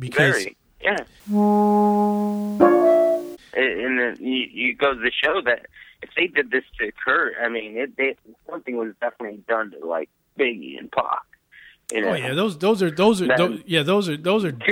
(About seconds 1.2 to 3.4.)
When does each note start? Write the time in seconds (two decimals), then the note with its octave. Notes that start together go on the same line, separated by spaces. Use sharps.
1.26 G#3
2.60 D4 F4 C#5
2.81 E5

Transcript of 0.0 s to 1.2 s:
Because Very, yeah.